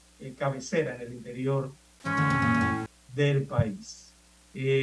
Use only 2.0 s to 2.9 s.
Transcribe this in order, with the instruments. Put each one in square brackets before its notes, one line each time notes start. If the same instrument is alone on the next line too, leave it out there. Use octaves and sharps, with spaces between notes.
[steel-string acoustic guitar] G#2 G#3 [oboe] C#4
[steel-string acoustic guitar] D2 D3
C3
A#2
A#2
A2